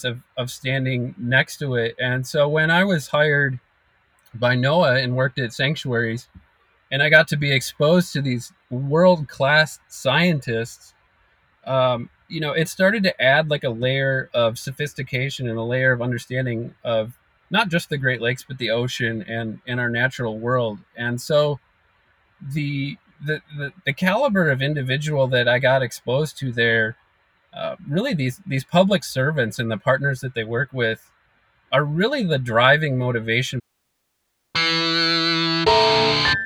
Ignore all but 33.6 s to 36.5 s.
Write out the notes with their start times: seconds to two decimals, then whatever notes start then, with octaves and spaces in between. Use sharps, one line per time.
34.55 E3
35.66 A#2 D3 A4 E5 A#5
36.25 G6 A6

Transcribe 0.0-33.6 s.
of, of standing next to it. And so when I was hired by NOAA and worked at sanctuaries, and I got to be exposed to these world class scientists, um, you know, it started to add like a layer of sophistication and a layer of understanding of not just the Great Lakes, but the ocean and, and our natural world. And so the the, the, the caliber of individual that I got exposed to there, uh, really these these public servants and the partners that they work with are really the driving motivation